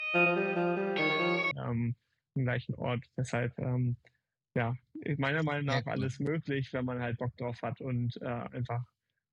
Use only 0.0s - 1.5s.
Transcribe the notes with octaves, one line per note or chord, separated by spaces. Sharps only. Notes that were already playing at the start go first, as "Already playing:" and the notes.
Already playing: D#5
F3
F3
G3
F3
G3
D#3 C#5
D#3
F3